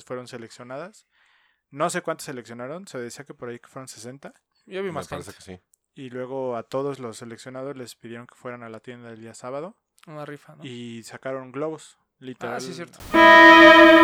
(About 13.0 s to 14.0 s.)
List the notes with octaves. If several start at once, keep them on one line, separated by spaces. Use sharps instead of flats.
E4 D#5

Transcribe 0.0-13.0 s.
fueron seleccionadas. No sé cuántas seleccionaron, se decía que por ahí que fueron 60. Yo vi Me más parece gente. que sí. Y luego a todos los seleccionados les pidieron que fueran a la tienda el día sábado Una rifa, ¿no? y sacaron globos. Literal, Ah, sí, cierto.